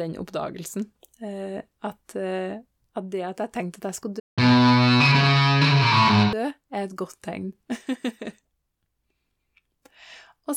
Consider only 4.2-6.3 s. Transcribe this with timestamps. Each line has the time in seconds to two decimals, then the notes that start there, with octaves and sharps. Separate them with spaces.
4.38 B2
5.00 C#3
5.15 C#3
5.61 D3
5.71 C#3
5.81 A#2
5.92 A2
6.08 G#2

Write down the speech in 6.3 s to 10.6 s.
dø, er et godt tegn. og